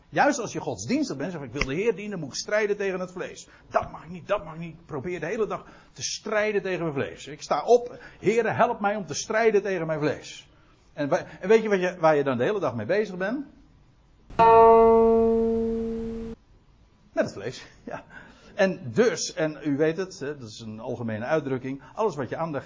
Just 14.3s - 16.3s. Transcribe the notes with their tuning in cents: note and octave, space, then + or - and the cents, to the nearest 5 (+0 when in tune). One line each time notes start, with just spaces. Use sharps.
A#3 -45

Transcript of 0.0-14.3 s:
Juist als je godsdienstig bent, zeg ik wil de Heer dienen, moet ik strijden tegen het vlees. Dat mag niet, dat mag niet. Ik probeer de hele dag te strijden tegen mijn vlees. Ik sta op, Heer, help mij om te strijden tegen mijn vlees. En, en weet je, je waar je dan de hele dag mee bezig bent?